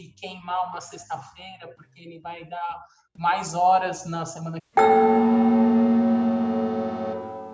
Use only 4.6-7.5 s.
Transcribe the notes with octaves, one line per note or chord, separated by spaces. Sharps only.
F#2 A2 A#3 A4 G5 E6